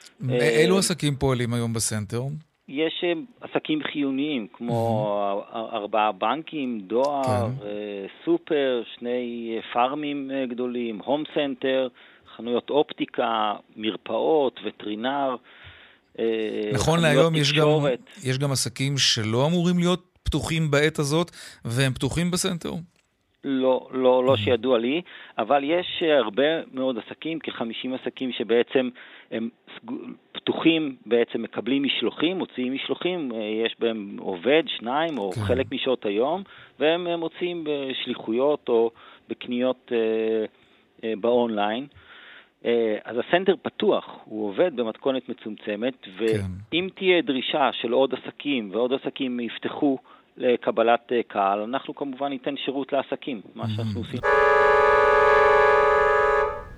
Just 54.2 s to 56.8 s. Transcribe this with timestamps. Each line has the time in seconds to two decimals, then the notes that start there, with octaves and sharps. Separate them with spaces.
54.23 G#4 A4 B4 C#5 D5